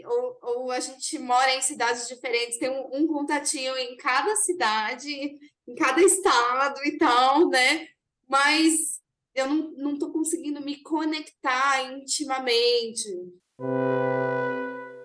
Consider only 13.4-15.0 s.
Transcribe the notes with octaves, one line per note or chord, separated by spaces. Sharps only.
C3 B4